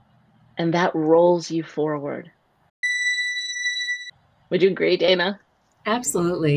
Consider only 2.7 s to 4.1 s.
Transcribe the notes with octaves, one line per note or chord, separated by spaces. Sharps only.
B6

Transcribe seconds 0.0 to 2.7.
and that rolls you forward.